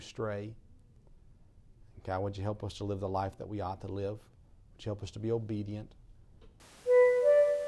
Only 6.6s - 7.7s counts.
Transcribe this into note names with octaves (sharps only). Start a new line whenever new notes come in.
B4
D5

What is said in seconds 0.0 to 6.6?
stray. God, would you help us to live the life that we ought to live? Would you help us to be obedient